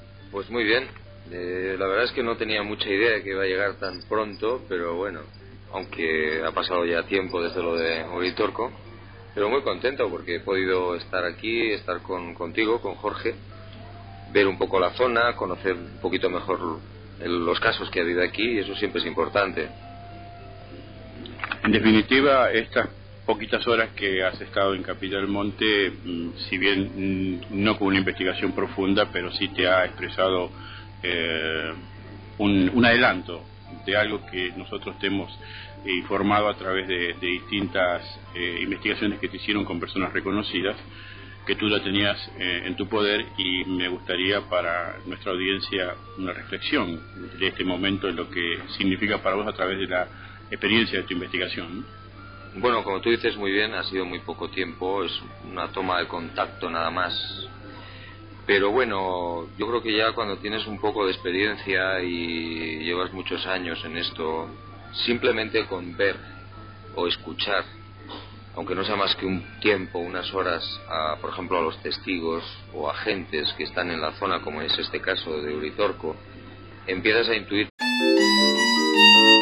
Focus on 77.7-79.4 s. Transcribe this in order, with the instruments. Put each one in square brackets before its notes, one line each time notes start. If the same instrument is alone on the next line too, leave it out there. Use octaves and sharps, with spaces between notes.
[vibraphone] B3 [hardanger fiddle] A5
[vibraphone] E4 G4 C5
[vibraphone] G#3 [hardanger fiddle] B5
[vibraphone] C#4 F4 A4 D5
[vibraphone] A#3 [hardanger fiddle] B5
[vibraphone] D#4 G4 A#4
[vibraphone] G#3 [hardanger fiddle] A#5
[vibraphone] C#4 E4 A4 C#5